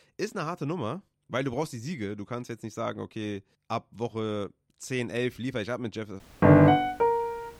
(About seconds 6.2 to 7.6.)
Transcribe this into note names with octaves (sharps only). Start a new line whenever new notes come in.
G1 D#3 D4
F#5
A#4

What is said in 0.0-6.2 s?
ist eine harte Nummer, weil du brauchst die Siege. Du kannst jetzt nicht sagen, okay, ab Woche 10, 11 liefere ich ab mit, Jeff